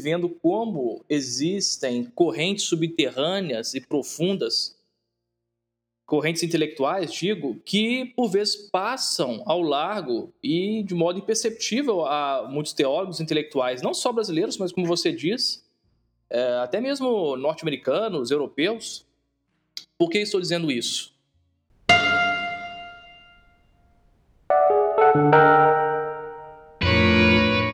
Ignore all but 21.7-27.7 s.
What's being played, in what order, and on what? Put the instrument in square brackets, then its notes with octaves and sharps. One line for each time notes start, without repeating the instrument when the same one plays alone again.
[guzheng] F5
[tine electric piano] D5 E5 F#5
G#4
A4 F#5
D3
A#4 D#5 G5 A#5 E6 F#6
[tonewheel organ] F2 [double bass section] A2 [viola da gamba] D4 A#4 C#5 [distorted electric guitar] B4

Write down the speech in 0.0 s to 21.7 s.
vendo como existem correntes subterrâneas e profundas, correntes intelectuais, digo, que por vezes passam ao largo e de modo imperceptível a muitos teólogos intelectuais, não só brasileiros, mas como você diz, é, até mesmo norte-americanos, europeus. Por que estou dizendo isso?